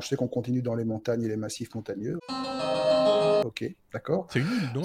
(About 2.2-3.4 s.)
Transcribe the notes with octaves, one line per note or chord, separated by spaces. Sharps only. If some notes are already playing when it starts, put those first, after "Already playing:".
Already playing: B4
C4
C4
D#3
D#3
C4
G#3
D#3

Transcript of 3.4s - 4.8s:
Ok, d'accord. C'est une île, non?